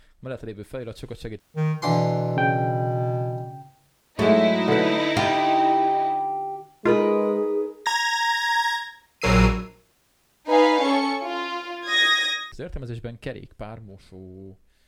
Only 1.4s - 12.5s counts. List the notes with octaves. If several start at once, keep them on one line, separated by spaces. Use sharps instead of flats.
D#3
B2 D3 E3 C6
C#3 G5
G#2 F#3 G#3 A3 D#4 E4 D#5
D3 B4
F4 G4
G#3 D#4 F4 G#4 A#4 B4
A#5 G#6 A#6
A#1 F#3 A#4 E6 C7 D#7
D#4 B4 F5 G#5 B5
C#4 A4 C#6 C#7
F4
D#6 G#6 A#6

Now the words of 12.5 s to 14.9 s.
az értelmezésben, kerékpármosó.